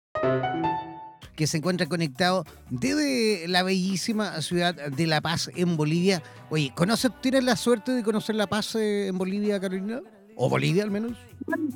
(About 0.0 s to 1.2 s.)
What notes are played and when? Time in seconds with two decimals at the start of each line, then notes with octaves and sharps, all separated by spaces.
0.15 D#5
0.23 C3 E5
0.43 F#5
0.54 E3
0.64 A5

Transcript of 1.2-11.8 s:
que se encuentra conectado desde la bellísima ciudad de La Paz en Bolivia. Oye, ¿conoces, tienes la suerte de conocer La Paz eh, en Bolivia, Carolina? ¿O Bolivia al menos?